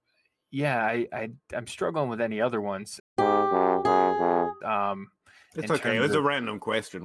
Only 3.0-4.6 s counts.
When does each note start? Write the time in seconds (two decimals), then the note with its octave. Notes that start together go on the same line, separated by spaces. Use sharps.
3.18 G#2 G4
3.52 F#2
3.85 F#2 G#4
4.19 F2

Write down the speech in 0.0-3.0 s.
yeah, I, I am struggling with any other ones.